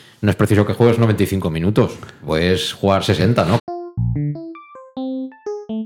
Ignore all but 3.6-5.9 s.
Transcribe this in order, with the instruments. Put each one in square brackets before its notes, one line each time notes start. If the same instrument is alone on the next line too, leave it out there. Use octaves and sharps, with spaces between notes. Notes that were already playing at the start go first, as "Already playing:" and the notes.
[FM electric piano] F4
A#1
D3
E4
D6
C5
C4
A5
G#4
A3